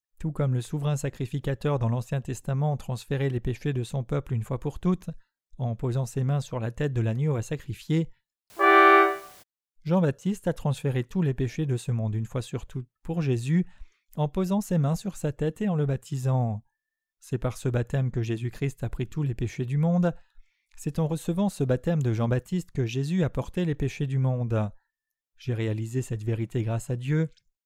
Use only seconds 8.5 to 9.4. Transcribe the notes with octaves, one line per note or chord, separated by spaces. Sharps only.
E4 G4 D5 F#5